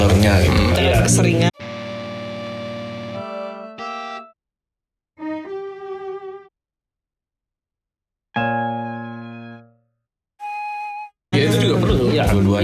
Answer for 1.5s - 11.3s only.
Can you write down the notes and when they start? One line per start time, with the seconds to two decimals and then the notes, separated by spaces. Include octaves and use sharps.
1.60 G2 A#2 D5
3.14 G3 A3 E5
3.79 A#3 G4 E5 E6
5.19 D#4
5.50 G4
8.36 A#2 C#5 G#5 E7
10.41 G#5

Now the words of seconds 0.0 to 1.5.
learn-nya gitu Iya. Keseringan.